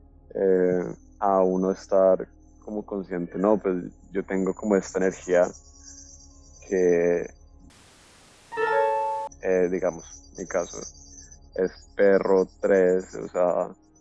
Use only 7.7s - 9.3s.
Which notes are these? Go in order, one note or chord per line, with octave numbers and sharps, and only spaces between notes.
A#5
A4
A#4
A5
C#5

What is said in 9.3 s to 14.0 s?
digamos, mi caso, es perro 3, o sea,